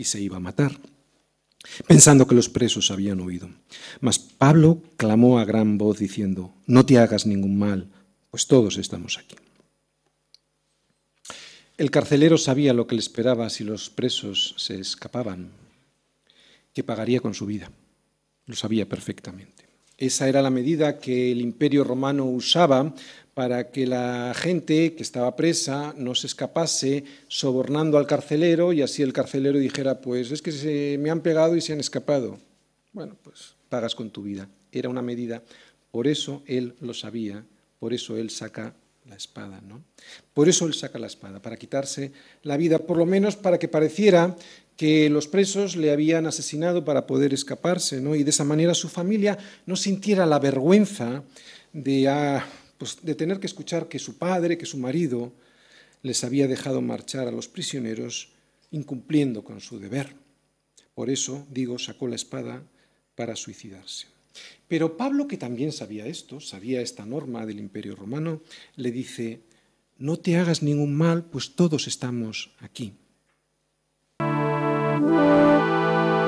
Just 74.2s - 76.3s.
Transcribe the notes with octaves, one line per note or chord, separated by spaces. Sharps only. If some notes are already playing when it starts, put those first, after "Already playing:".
Already playing: D3 A3 E4
E3 A3 D4 G4 B4
E4
D4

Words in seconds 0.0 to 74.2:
se iba a matar, pensando que los presos habían huido. Mas Pablo clamó a gran voz diciendo, no te hagas ningún mal pues todos estamos aquí. El carcelero sabía lo que le esperaba si los presos se escapaban. que pagaría con su vida. Lo sabía perfectamente. Esa era la medida que el imperio romano usaba para que la gente que estaba presa no se escapase sobornando al carcelero y así el carcelero dijera, pues es que se me han pegado y se han escapado. Bueno, pues pagas con tu vida. Era una medida. Por eso él lo sabía, por eso él saca la espada, ¿no? Por eso él saca la espada, para quitarse la vida, por lo menos para que pareciera que los presos le habían asesinado para poder escaparse, ¿no? Y de esa manera su familia no sintiera la vergüenza de, ah, pues, de tener que escuchar que su padre, que su marido, les había dejado marchar a los prisioneros incumpliendo con su deber. Por eso, digo, sacó la espada para suicidarse. Pero Pablo, que también sabía esto, sabía esta norma del imperio romano, le dice, no te hagas ningún mal, pues todos estamos aquí.